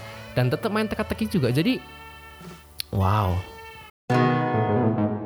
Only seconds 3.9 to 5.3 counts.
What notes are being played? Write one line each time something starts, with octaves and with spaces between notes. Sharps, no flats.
B2 D#3 G#3 B3
A2
G#2
B2
A2
G#2